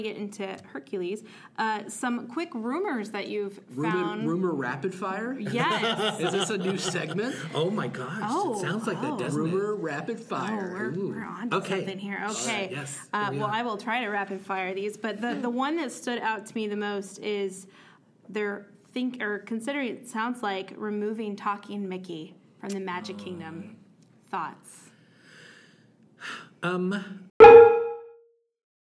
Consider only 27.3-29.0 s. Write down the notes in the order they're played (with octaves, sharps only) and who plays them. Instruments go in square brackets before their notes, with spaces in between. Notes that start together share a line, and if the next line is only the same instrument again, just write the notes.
[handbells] A4 A#4 G#5